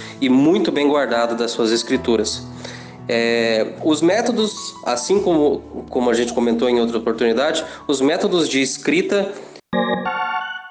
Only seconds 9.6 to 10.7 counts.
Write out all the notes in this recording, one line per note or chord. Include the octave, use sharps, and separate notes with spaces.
F#3 A#3 C5 D5 G#5 A#6
F#5 A5 C#6 F6
F#6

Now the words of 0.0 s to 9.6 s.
e muito bem guardado das suas escrituras. É, os métodos, assim como, como a gente comentou em outra oportunidade, os métodos de escrita